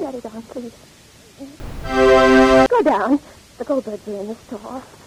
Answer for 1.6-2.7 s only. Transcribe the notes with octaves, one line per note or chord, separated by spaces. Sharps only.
C4 G4 C5 E5 G6